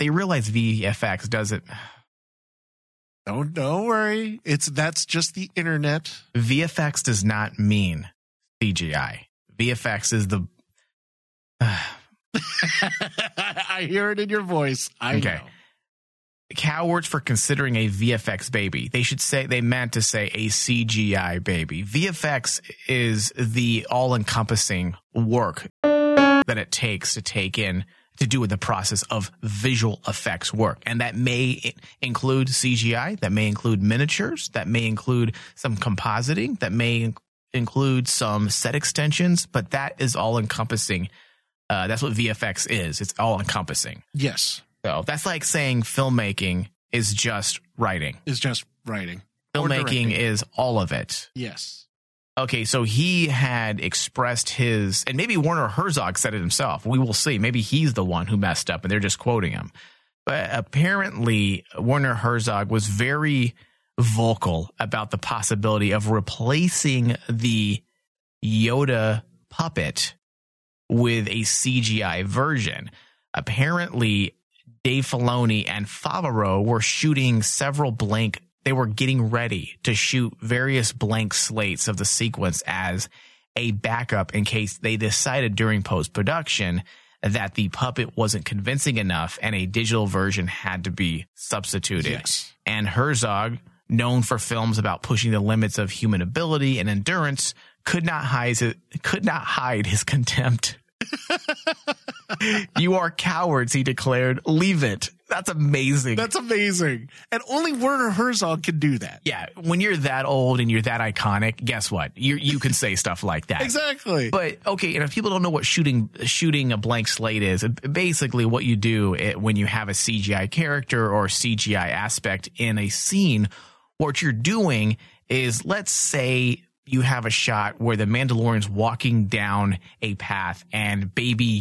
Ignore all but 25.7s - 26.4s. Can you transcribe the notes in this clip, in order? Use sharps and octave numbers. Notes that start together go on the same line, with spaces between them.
D4
C#4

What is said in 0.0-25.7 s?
They realize VFX doesn't. Don't don't worry. It's that's just the internet. VFX does not mean CGI. VFX is the. I hear it in your voice. I Okay. know. Cowards for considering a VFX baby. They should say they meant to say a CGI baby. VFX is the all-encompassing work